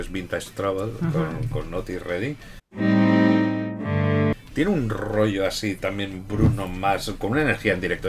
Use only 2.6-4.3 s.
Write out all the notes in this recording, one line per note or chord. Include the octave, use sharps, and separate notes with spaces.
A2 G3 C4 D#4
G2 D3 A3